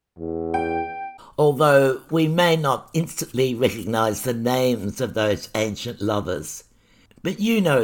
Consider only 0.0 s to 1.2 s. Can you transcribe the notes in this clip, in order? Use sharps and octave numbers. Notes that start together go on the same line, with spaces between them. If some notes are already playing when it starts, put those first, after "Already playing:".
E2
G5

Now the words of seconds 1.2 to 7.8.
although we may not instantly recognize the names of those ancient lovers. But you know